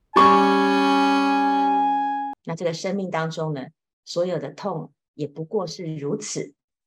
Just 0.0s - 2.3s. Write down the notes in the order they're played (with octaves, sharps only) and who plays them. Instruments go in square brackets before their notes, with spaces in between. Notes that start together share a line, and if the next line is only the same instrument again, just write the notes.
[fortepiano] G3 C#6 [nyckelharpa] C#4 [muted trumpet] G#5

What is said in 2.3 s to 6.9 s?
那这个生命当中呢，所有的痛也不过是如此，